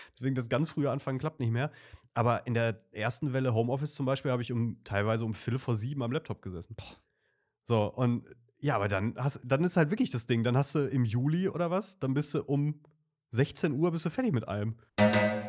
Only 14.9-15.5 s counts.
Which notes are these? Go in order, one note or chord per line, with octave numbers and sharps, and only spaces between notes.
G#2
G#2